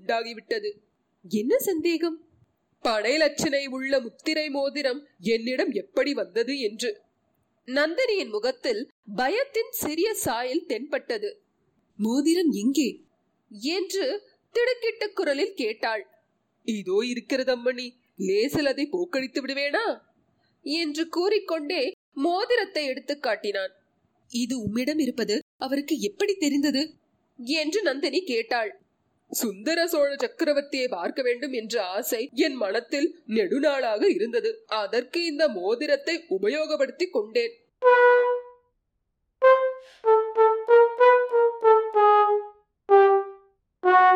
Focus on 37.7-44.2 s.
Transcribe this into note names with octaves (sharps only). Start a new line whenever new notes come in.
B4
C5
A4
A4
A#4
B4
A#4
A4
G#4
G4
F#4